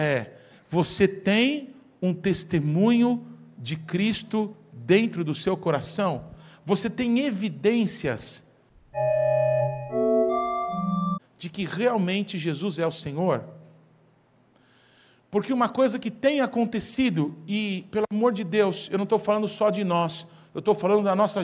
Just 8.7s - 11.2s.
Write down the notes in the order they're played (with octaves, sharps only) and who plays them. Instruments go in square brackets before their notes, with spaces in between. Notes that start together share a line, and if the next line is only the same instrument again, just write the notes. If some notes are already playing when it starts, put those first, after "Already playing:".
[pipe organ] C3 D5 D#5 G#5
B3 F#4 A4 E5
F5 D6
F3 G3 D6